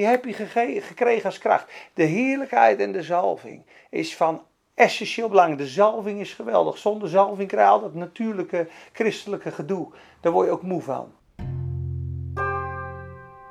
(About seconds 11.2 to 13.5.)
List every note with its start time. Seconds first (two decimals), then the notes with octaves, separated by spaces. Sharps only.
11.39 F2 C3
12.37 G4 C5 G5